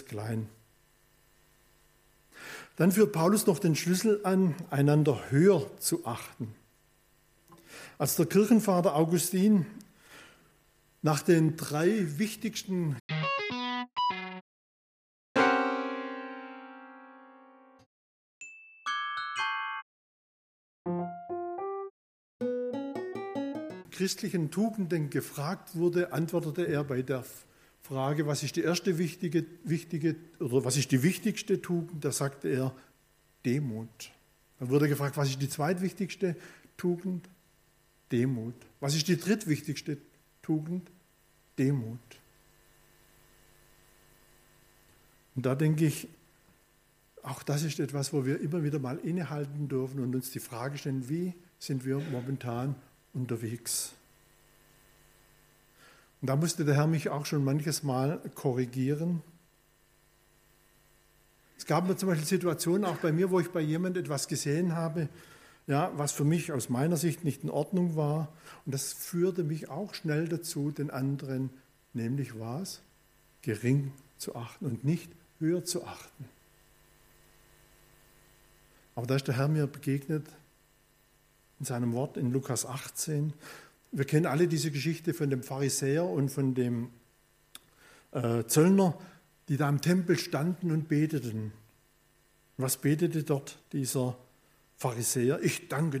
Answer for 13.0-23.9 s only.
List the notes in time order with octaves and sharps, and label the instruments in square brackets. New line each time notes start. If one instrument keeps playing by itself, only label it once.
[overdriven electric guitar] D#3
C#5
G#4
B3
B5
F#3
[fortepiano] C4 C#4 G4 A#4 C5 F#5
[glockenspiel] E7
D6 E6 F#6 G#6 C#7 G7
E6 F#6
A5 C#6 G6 C7 D#7 F#7
[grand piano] F3
F5
F4
G4
[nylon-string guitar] B3
C#4
F#4
G4
C#4
D#4
F#3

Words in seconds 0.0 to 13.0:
klein. Dann führt Paulus noch den Schlüssel an, einander höher zu achten. Als der Kirchenvater Augustin nach den drei wichtigsten